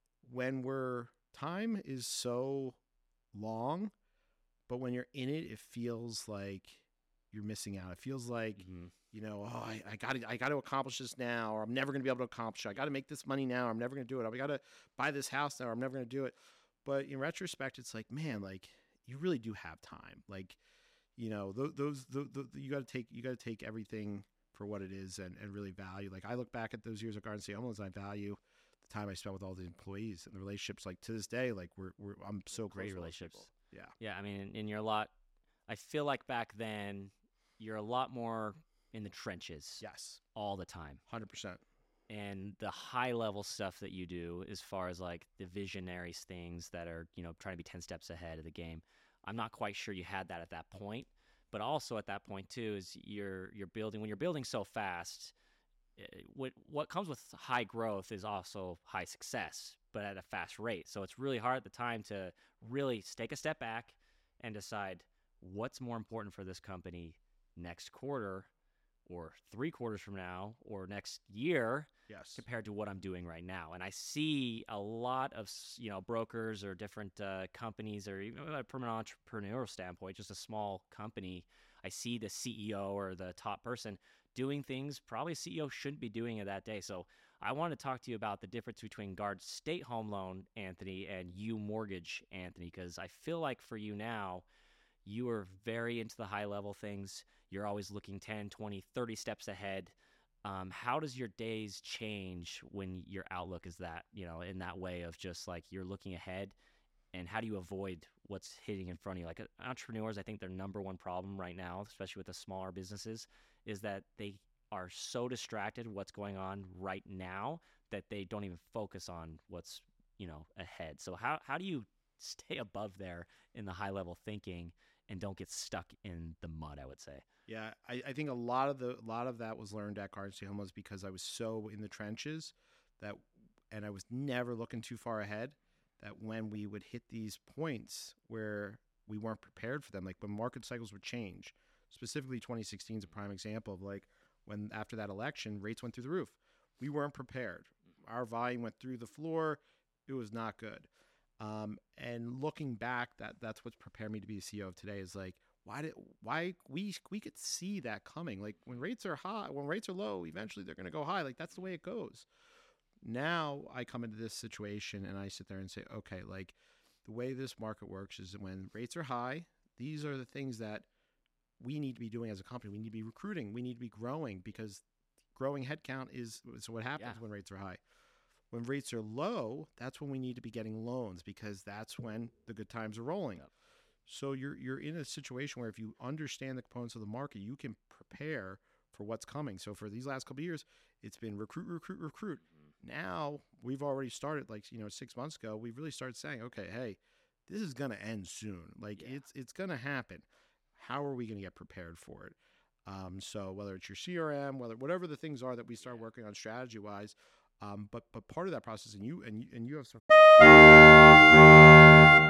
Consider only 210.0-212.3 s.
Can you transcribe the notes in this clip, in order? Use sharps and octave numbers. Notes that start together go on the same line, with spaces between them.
D#5
D#2 D#3 F5
D#2 D#3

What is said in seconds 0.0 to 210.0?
when we're time is so long, but when you're in it, it feels like you're missing out. It feels like Mhm. You know, oh, I, I got to, I got to accomplish this now, or I'm never going to be able to accomplish it. I got to make this money now, or I'm never going to do it. I got to buy this house now, or I'm never going to do it. But in retrospect, it's like, man, like you really do have time. Like, you know, those, those, you got to take, you got to take everything for what it is and, and really value. Like I look back at those years at Garden Home Loans, and I value the time I spent with all the employees and the relationships. Like to this day, like we're, we're I'm so Great close with those relationships. Yeah. Yeah, I mean, and you're a lot. I feel like back then, you're a lot more in the trenches Yes. all the time, Hundred percent. and the high level stuff that you do, as far as like the visionary things that are, you know, trying to be ten steps ahead of the game. I'm not quite sure you had that at that point, but also at that point too is you're you're building when you're building so fast. eh, What what comes with high growth is also high success, but at a fast rate. So it's really hard at the time to really take a step back and decide what's more important for this company next quarter or three quarters from now or next year Yes. compared to what I'm doing right now. And I see a lot of you know brokers or different uh, companies or even from an entrepreneurial standpoint, just a small company. I see the CEO or the top person doing things probably a CEO shouldn't be doing it that day. So I want to talk to you about the difference between Garden State Home Loan Anthony and U Mortgage Anthony because I feel like for you now you are very into the high level things. You're always looking 10, 20, 30 steps ahead. Um, how does your days change when your outlook is that, you know, in that way of just like you're looking ahead? And how do you avoid what's hitting in front of you? Like entrepreneurs, I think their number one problem right now, especially with the smaller businesses, is that they are so distracted what's going on right now that they don't even focus on what's, you know, ahead. So how how do you stay above there in the high level thinking and don't get stuck in the mud, I would say. Yeah, I, I think a lot of the a lot of that was learned at State Home Loans because I was so in the trenches that, and I was never looking too far ahead. That when we would hit these points where we weren't prepared for them, like when market cycles would change, specifically 2016 is a prime example of like when after that election rates went through the roof, we weren't prepared. our volume went through the floor. It was not good. Um, and looking back, that that's what's prepared me to be CEO of today. Is like, why did why we we could see that coming? Like when rates are high, when rates are low, eventually they're going to go high. Like that's the way it goes. Now I come into this situation and I sit there and say, okay, like the way this market works is when rates are high, these are the things that we need to be doing as a company. We need to be recruiting. We need to be growing because growing headcount is so what happens Yeah. when rates are high. When rates are low, that's when we need to be getting loans because that's when the good times are rolling. Yep. So you're you're in a situation where if you understand the components of the market, you can prepare for what's coming. So for these last couple of years, it's been recruit, recruit, recruit. Now we've already started like you know six months ago. We've really started saying, okay, hey, this is gonna end soon. Like Yeah. it's it's gonna happen. How are we gonna get prepared for it? Um, so whether it's your CRM, whether whatever the things are that we start working on strategy wise, um, but but part of that process, and you and you, and you have some